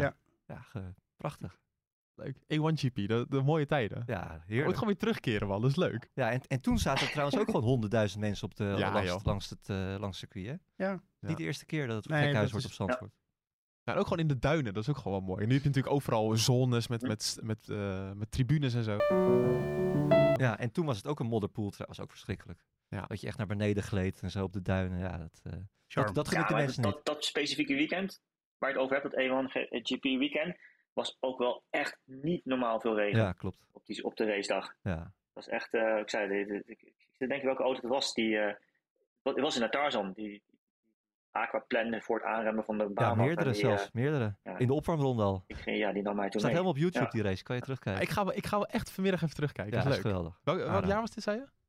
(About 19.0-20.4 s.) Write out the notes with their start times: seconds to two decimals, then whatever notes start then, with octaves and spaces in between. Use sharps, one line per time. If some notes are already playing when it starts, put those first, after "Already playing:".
Already playing: D5
19.10 F#3
19.27 B2
19.43 D2
19.61 D2
19.77 F#3
19.94 D3
20.10 C#2 E5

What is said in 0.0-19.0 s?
Ja. ja ge- prachtig. Leuk. A1GP, de, de mooie tijden. Ja, heerlijk. gewoon weer terugkeren, man. Dat is leuk. Ja, en, en toen zaten er trouwens ook gewoon honderdduizend mensen op de, Ja, langs, joh. langs, het, eh, langs het circuit. Hè? Ja. Niet de eerste keer dat het Nee, gekhuis dat wordt is- op Zandvoort. Ja, en ook gewoon in de duinen, dat is ook gewoon wel mooi. En nu heb je natuurlijk overal zones met, met, met, eh, met tribunes en zo.